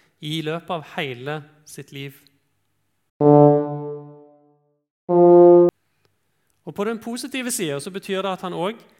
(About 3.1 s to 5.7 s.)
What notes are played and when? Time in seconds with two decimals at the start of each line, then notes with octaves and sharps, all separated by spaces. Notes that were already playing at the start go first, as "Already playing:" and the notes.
3.20 D3
5.09 F3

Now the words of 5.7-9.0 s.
Og På den positive sida betyr det at han òg